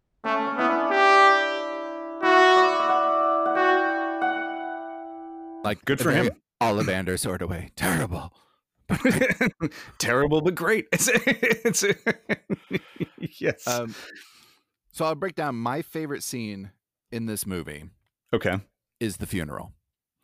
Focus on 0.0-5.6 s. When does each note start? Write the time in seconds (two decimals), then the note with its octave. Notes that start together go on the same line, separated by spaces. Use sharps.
0.24 A3 C#4
0.47 C#4
0.57 B3 E4
0.68 D4
0.91 G4
2.23 E4 F#4
2.56 D5
2.79 E5
2.89 F#5
3.46 F#5
3.55 F#4 G5
4.21 F#5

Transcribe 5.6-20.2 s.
Like Good for him. Ollivander sort of way. Terrible. Terrible, but great. It's, it's yes. Um. So I'll break down my favorite scene in this movie. okay. is the funeral.